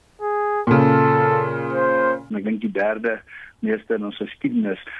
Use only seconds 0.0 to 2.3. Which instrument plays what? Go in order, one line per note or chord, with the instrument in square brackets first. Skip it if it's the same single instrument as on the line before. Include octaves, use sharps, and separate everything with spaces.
[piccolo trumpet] G#4
[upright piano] A#2 C#3 [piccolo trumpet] A4
[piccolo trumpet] C5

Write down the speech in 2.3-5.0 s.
En ek dink die derde meeste in ons geskiedenis.